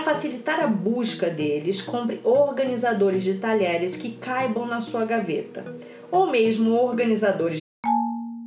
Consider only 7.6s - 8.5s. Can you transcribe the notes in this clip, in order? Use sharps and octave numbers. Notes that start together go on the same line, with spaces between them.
A#3 G#5 A5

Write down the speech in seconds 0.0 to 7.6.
facilitar a busca deles, compre organizadores de talheres que caibam na sua gaveta, ou mesmo organizadores